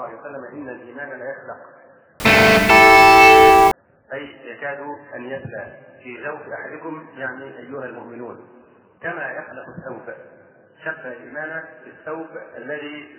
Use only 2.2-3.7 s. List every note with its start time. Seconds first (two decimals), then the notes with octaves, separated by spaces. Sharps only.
2.25 G2 A3
2.70 E4 G4 A4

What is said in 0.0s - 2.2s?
عليه وسلم إن الإيمان لا يخلق.